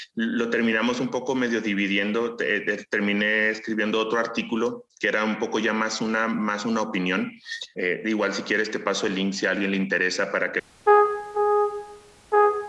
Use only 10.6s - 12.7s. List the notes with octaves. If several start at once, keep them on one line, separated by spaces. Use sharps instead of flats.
G#4
G#4
G#4